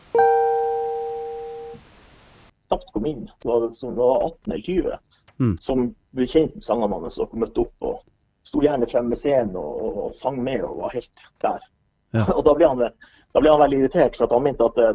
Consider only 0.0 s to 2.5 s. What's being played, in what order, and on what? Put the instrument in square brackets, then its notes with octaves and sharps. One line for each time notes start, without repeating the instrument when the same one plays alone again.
[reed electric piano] A#4 G5